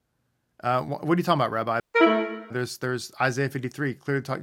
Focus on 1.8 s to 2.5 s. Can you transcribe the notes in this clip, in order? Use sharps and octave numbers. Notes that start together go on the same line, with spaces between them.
A#4
E4
A3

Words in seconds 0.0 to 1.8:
Uh, what are you talking about, Rabbi?